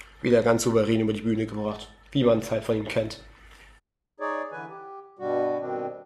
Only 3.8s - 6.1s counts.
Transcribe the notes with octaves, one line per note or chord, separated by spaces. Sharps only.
D#4 G#4 C#5 D5
D3 E3 B4 G#5
G4
G2 B2 G3 F#4
G2 B2 D#3 C4 D4